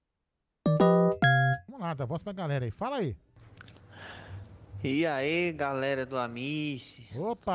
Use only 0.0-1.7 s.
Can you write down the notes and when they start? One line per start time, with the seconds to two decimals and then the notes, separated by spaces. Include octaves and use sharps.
0.66 D#3 D5
0.80 F3 G4 B4 D#5
1.22 C3 F5 G#6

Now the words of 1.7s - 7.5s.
Vamos lá, dá voz pra galera aí. Fala aí. E aí, galera do Amice, Opa!